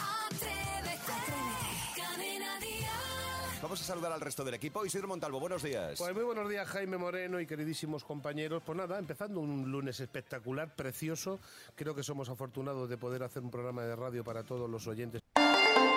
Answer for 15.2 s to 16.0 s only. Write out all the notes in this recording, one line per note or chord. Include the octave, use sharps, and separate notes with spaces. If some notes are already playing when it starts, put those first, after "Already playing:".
D4 D5 F5
G4
A4
C4 C5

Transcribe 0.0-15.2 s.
Vamos a saludar al resto del equipo. Isidro Montalvo, buenos días. Pues muy buenos días, Jaime Moreno y queridísimos compañeros. Pues nada, empezando un lunes espectacular, precioso. Creo que somos afortunados de poder hacer un programa de radio para todos los oyentes